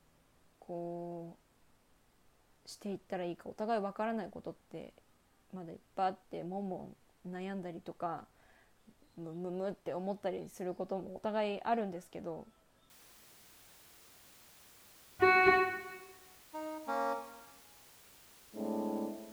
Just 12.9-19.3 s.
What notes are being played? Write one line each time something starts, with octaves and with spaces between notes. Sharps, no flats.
F#4
D#4
A#3 C#4
A2 G#3 C4 D4